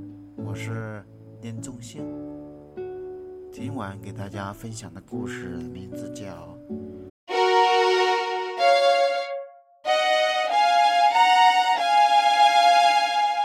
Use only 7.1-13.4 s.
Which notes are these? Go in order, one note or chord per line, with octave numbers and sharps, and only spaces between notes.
F#4 A#4
C#5 F5
D#5 F#5
F5 G#5
F#5 A#5
F5 G#5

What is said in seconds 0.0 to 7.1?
我是念仲星。今晚给大家分享的故事名字叫